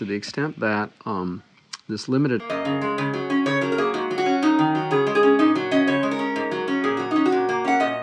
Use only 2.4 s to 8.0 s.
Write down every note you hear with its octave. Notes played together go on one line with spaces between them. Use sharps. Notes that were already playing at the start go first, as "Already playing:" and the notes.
Already playing: A#3
F#2 D#5
C#3
G#3
C#3
F#3
C#4
C#3 C#5
F#3 A#4
A#4
A#3 G#4
G#2 F#4
F#3
F#4
C#4
F#2 D#4
D#3
F#3
C#3 G#4
G#3
G#4
C#4
A#2 D#4
F#3
C#4 D#5
C#3 C#5
G#3
A#4
C#4
G#2
F#3
C#4
A#2 G#4
F#3 F#4
C#4 D#4
F#4
A#2
A#3
C#4 F#5
A#2 D#5